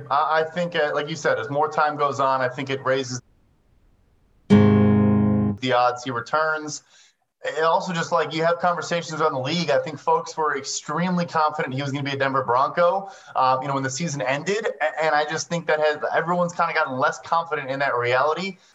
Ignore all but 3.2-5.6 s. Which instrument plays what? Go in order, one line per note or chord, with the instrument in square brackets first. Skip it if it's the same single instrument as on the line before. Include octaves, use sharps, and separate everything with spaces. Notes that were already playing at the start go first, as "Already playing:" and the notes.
[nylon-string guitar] D#2 G#2 C3 D#3 G#3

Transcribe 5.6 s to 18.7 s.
the odds he returns it also just like you have conversations around the league. I think folks were extremely confident he was going to be a Denver Bronco, um, you know, when the season ended. And I just think that has everyone's kind of gotten less confident in that reality.